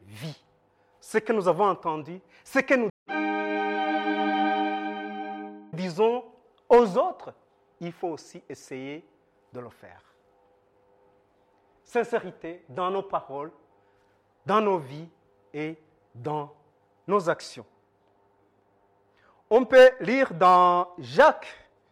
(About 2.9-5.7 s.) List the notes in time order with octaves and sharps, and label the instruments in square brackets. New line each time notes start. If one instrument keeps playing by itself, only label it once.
[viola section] G#3 D#4 G5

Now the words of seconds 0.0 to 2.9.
vie. Ce que nous avons entendu, ce que nous